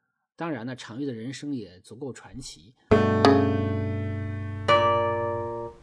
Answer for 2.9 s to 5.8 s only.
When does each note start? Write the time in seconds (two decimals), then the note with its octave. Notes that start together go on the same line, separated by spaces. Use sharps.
2.91 G2 B2 A3
3.25 C#3
4.68 A#2 D5